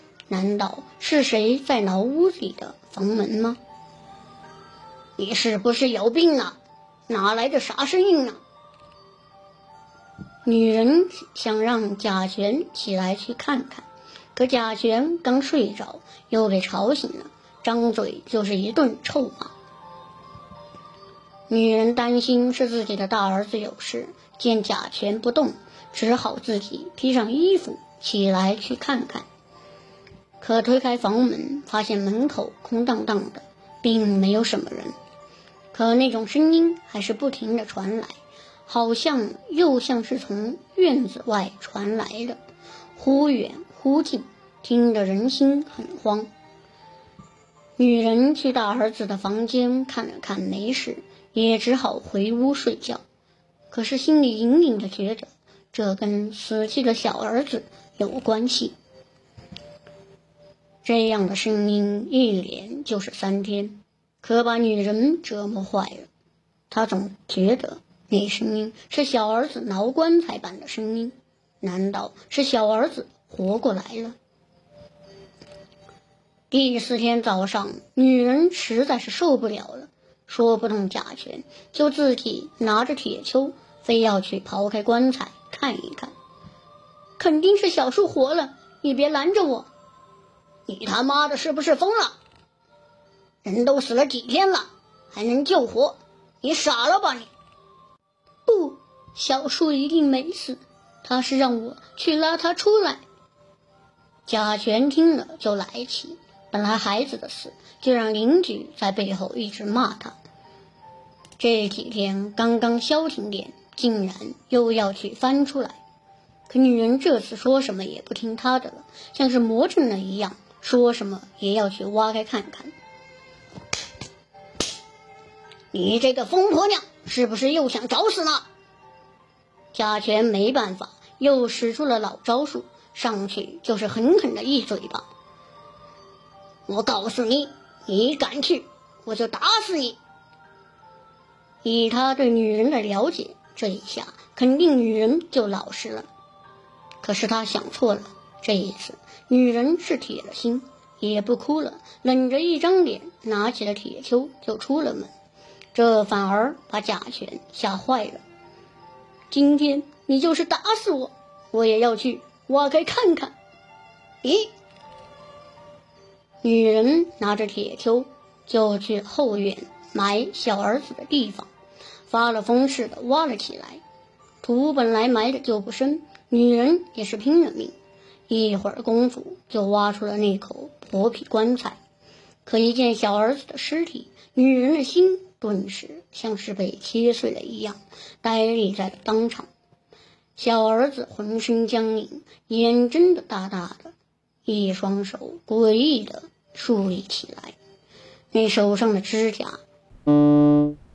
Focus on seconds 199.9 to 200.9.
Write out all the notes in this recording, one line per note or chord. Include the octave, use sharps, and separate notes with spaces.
D3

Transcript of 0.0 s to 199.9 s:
难道是谁在挠屋里的房门吗？你是不是有病啊？哪来的啥声音啊？女人想让贾璇起来去看看，可贾璇刚睡着，又被吵醒了，张嘴就是一顿臭骂。女人担心是自己的大儿子有事，见贾全不动，只好自己披上衣服起来去看看。可推开房门，发现门口空荡荡的，并没有什么人，可那种声音还是不停的传来。好像又像是从院子外传来的，忽远忽近，听得人心很慌。女人去大儿子的房间看了看，没事，也只好回屋睡觉。可是心里隐隐的觉得，这跟死去的小儿子有关系。这样的声音一连就是三天，可把女人折磨坏了。她总觉得那声音是小儿子挠棺材般的声音，难道是小儿子活过来了？第四天早上，女人实在是受不了了，说不动假拳，就自己拿着铁锹，非要去刨开棺材看一看。肯定是小树活了，你别拦着我！你他妈的是不是疯了？人都死了几天了，还能救活？你傻了吧你？不，小树一定没死，他是让我去拉他出来。贾全听了就来气。本来孩子的事，就让邻居在背后一直骂他。这几天刚刚消停点，竟然又要去翻出来。可女人这次说什么也不听他的了，像是魔怔了一样，说什么也要去挖开看看。你这个疯婆娘，是不是又想找死呢？贾全没办法，又使出了老招数，上去就是狠狠的一嘴巴。我告诉你，你敢去，我就打死你。以他对女人的了解，这一下肯定女人就老实了。可是他想错了，这一次女人是铁了心，也不哭了，冷着一张脸，拿起了铁锹就出了门。这反而把贾全吓坏了。今天你就是打死我，我也要去挖开看看。咦？女人拿着铁锹，就去后院埋小儿子的地方，发了疯似的挖了起来。土本来埋的就不深，女人也是拼了命，一会儿功夫就挖出了那口薄皮棺材。可一见小儿子的尸体，女人的心顿时像是被切碎了一样，呆立在当场。小儿子浑身僵硬，眼睁得大大的。一双手诡异的竖立起来，那手上的指甲